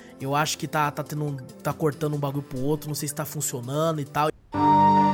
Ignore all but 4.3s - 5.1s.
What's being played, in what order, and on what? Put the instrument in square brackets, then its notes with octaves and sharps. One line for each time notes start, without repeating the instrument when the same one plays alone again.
[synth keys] G2 D3 G3 D4 [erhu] A#5
[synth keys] D4